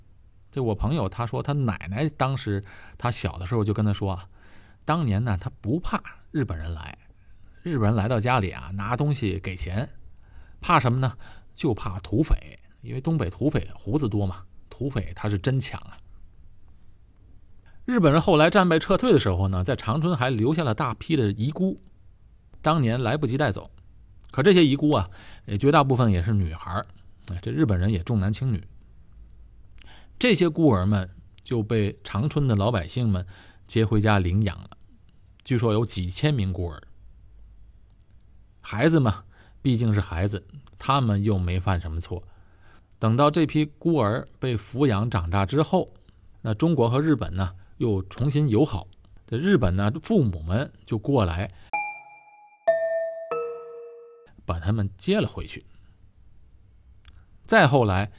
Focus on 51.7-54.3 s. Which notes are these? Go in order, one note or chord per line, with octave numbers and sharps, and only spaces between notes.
G#5
E5
A#4